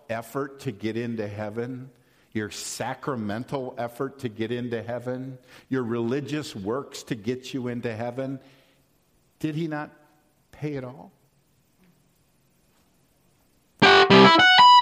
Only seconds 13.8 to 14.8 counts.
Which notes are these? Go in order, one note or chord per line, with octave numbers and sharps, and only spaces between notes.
G4 F#5
C3 G3
E4
F#5
B5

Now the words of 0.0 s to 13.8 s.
effort to get into heaven? your sacramental effort to get into heaven, your religious works to get you into heaven, did he not pay it all?